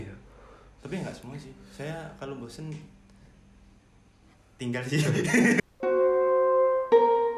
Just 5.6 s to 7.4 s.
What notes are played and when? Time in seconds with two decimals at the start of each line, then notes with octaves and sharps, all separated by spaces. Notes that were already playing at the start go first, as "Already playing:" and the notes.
5.83 F#4 C5
6.92 A#4